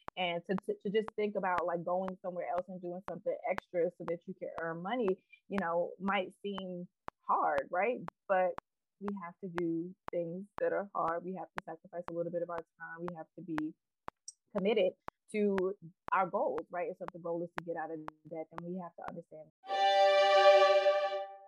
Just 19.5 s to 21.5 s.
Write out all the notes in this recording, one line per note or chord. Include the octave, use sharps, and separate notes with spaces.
G4 D5